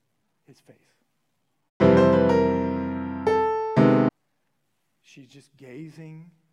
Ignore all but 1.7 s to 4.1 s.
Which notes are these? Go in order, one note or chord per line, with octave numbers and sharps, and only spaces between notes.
F2 C3 E3 G3 C4 B4
C5
B4
A#4
A4
C3 D#3 G#3 B3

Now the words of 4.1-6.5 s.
She's just gazing